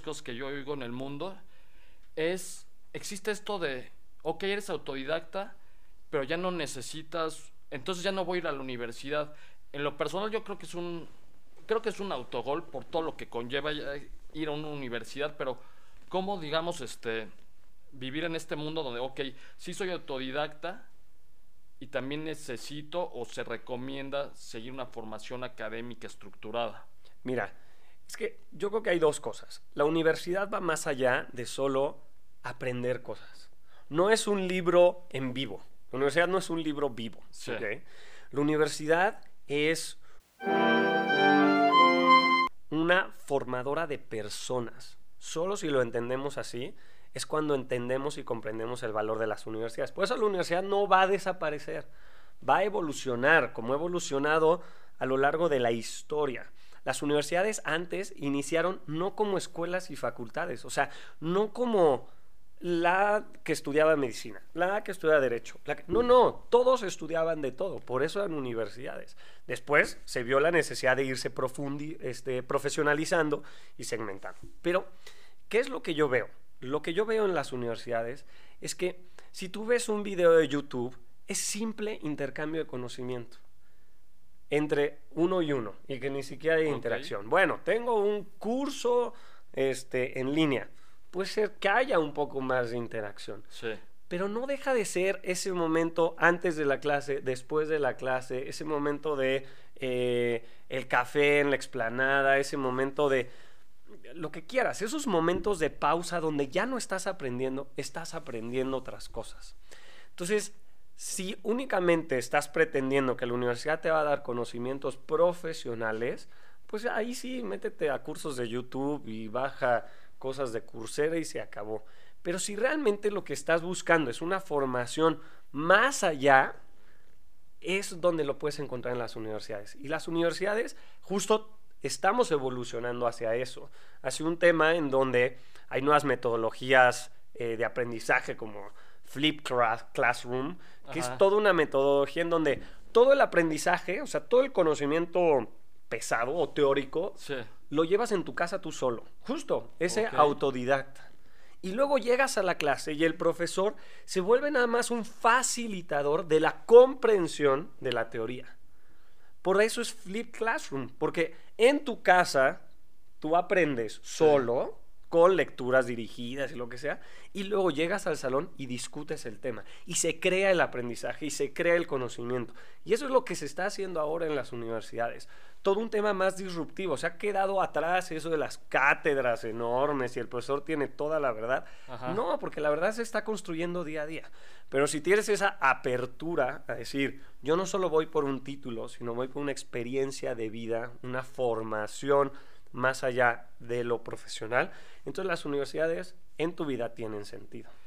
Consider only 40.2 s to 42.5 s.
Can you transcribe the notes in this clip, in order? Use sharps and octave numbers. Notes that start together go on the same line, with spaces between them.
E3 G3 A#3 G5
D3 G3 D4 G5
F5
F3 C4 C6
C6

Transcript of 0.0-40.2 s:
cosas que yo oigo en el mundo. Es, existe esto de, ok, eres autodidacta, pero ya no necesitas, entonces ya no voy a ir a la universidad. En lo personal yo creo que es un, creo que es un autogol por todo lo que conlleva ir a una universidad, pero ¿cómo, digamos, este vivir en este mundo donde, ok, sí soy autodidacta y también necesito o se recomienda seguir una formación académica estructurada? Mira, es que yo creo que hay dos cosas. La universidad va más allá de solo aprender cosas. No es un libro en vivo. La universidad no es un libro vivo. La universidad es